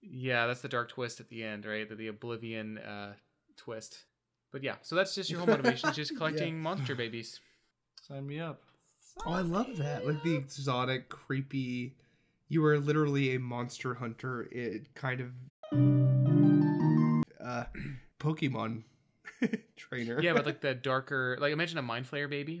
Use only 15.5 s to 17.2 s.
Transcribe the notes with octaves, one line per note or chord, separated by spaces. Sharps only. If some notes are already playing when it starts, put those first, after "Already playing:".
D#5
C3 G3 D4 D5
D#3 G3 D4 F4 D#5
G5
A5
D#3 A#3 D#4 A#5
C6